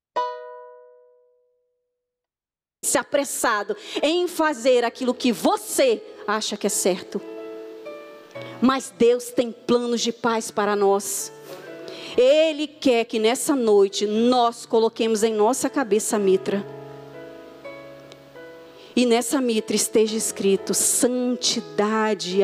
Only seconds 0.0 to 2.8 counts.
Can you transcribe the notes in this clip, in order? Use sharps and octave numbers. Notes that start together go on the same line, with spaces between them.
B4 D#5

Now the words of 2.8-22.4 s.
se apressado em fazer aquilo que você acha que é certo. Mas Deus tem planos de paz para nós. Ele quer que nessa noite nós coloquemos em nossa cabeça a mitra e nessa mitra esteja escrito: santidade